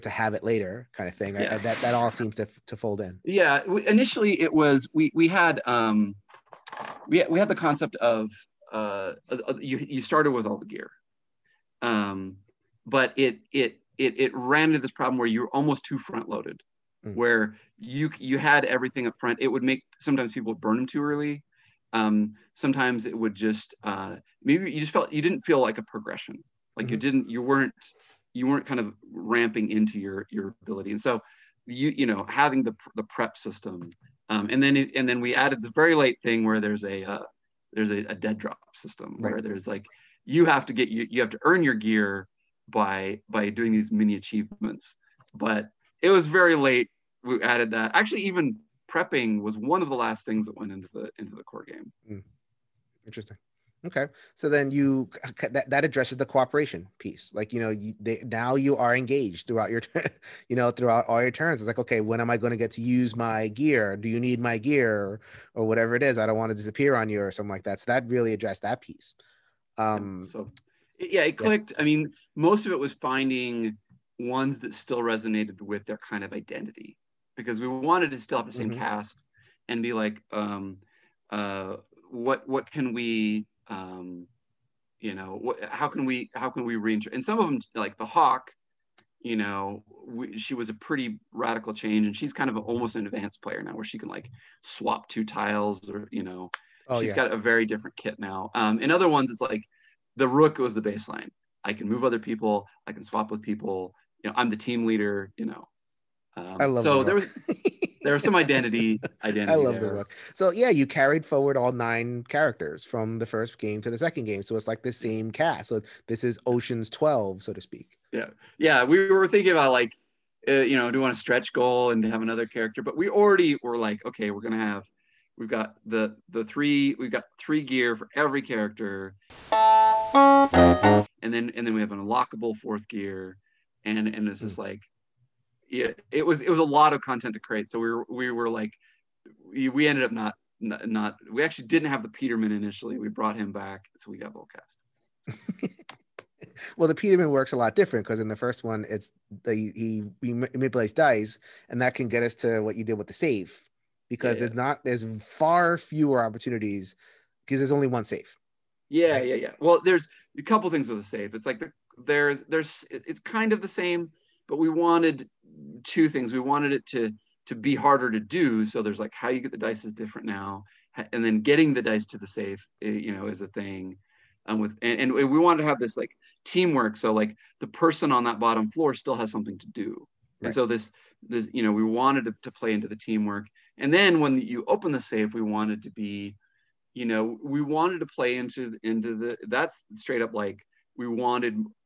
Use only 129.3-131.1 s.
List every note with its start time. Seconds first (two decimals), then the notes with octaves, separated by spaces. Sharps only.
129.52 A3
130.15 C#4 C#6
130.54 F2 F#3 A#4 D#5
130.83 G#2 D4 F#4 A#5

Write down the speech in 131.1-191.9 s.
and then and then we have an unlockable fourth gear, and and it's just like, yeah, it was it was a lot of content to create. So we were we were like, we, we ended up not. Not, not we actually didn't have the Peterman initially. We brought him back, so we got full cast. Well, the Peterman works a lot different because in the first one, it's the he, he manipulates dice, and that can get us to what you did with the save because Yeah, there's not there's far fewer opportunities because there's only one save. Yeah, yeah, yeah. Well, there's a couple things with the save. It's like the, there's there's it's kind of the same, but we wanted two things. We wanted it to to be harder to do. So there's like how you get the dice is different now, and then getting the dice to the safe, eh, you know, is a thing. Um, with and, and we wanted to have this like teamwork. So like the person on that bottom floor still has something to do. Right. And so this this you know we wanted to, to play into the teamwork. And then when you open the safe, we wanted to be you know we wanted to play into into the that's straight up like we wanted